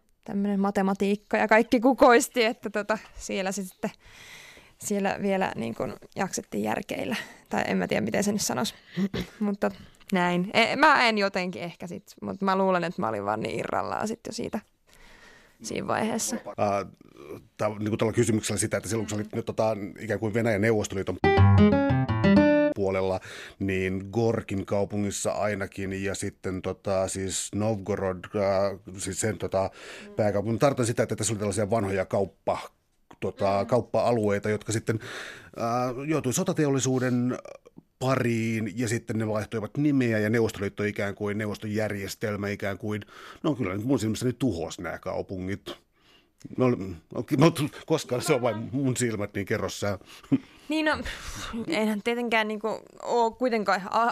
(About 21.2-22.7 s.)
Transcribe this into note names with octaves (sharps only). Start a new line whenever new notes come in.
G4
G2
G#3
C#4
C3
A2
G3
D4